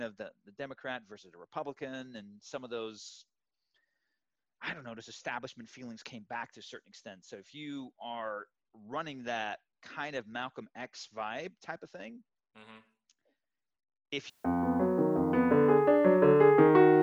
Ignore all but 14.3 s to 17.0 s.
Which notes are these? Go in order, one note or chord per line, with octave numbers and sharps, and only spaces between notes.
F2
B3
F#3
D#3
F2
B3
D3
G#4
D4
F#3
D3
G#4
D#3
F#4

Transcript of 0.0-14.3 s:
of the the Democrat versus the Republican, and some of those I don't know, those establishment feelings came back to a certain extent. So if you are running that kind of Malcolm X vibe type of thing. Mm-hmm. If